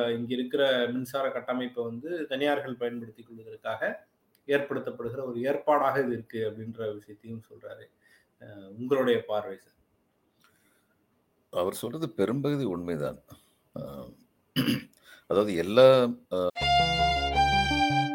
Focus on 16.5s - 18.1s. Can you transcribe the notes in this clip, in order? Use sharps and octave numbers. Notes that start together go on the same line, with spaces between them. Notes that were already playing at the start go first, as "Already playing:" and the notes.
C#2 F5
E3
C#2
C#3
C#2 G5
G3
D4
C#3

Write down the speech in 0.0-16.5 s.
இங்கே இருக்கிற மின்சார கட்டமைப்பை வந்து தனியார்கள் பயன்படுத்தி கொள்வதற்காக ஏற்படுத்தப்படுகிற ஒரு ஏற்பாடாக இது இருக்குது அப்படின்ற விஷயத்தையும் சொல்கிறாரு உங்களுடைய பார்வை சார். அவர் சொல்றது பெரும்பகுதி உண்மைதான். அதாவது எல்லா